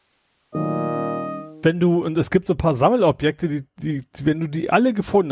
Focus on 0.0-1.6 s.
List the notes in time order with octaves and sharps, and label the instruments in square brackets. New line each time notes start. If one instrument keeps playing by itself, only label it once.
[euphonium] A#2 [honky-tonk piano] D#3 [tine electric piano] F#3 A3 [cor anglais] D#5
[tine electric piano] G3 C#4